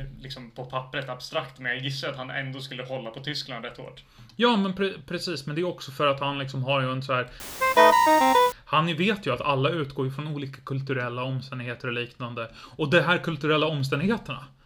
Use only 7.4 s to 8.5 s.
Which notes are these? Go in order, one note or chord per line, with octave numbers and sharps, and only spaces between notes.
C5
A3 D#4 B4 D#5
A#5 B5
D#4
C4
B4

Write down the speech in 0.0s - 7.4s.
liksom på pappret abstrakt, men jag gissar att han ändå skulle hålla på Tyskland rätt hårt. Ja, men pre precis. Men det är också för att han liksom har ju en så här...